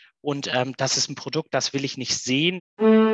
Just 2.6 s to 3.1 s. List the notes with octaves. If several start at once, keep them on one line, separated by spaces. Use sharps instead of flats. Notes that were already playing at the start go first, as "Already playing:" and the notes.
A3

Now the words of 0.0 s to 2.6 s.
und ähm, das ist ein Produkt, das will ich nicht sehen.